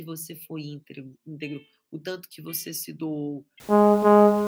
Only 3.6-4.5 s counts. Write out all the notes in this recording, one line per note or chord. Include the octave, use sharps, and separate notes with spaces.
G#3
G#3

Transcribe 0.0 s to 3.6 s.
você foi íntegro, o tanto que você se doou,